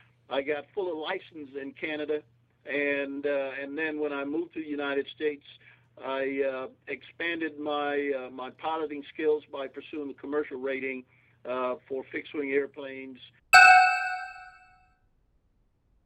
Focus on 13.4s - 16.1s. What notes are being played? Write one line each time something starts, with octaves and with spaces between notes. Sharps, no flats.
F#5 G5 E6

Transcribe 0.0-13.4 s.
I got full of license in Canada, and uh, and then when I moved to the United States. I uh, expanded my uh, my piloting skills by pursuing the commercial rating uh, for fixed wing airplanes